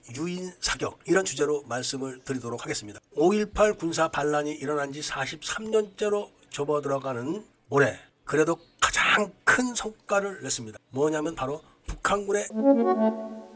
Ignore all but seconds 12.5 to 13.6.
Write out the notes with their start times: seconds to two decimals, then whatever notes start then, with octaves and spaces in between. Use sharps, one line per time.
12.51 A3
12.62 C#4
12.72 A#3
12.83 F#4
12.94 A3